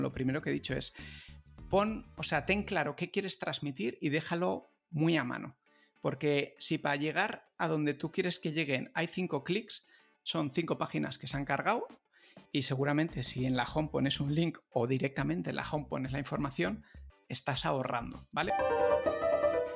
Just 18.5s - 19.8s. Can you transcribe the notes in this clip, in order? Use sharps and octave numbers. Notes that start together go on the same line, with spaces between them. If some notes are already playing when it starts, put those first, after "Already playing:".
Already playing: D5 G5
C5
A#4
B4
D5
D#5
E5
D#5
D5
B4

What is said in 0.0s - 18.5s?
lo primero que he dicho es, pon, o sea, ten claro qué quieres transmitir y déjalo muy a mano. Porque si para llegar a donde tú quieres que lleguen hay cinco clics, son cinco páginas que se han cargado y seguramente si en la home pones un link o directamente en la home pones la información, estás ahorrando, ¿vale?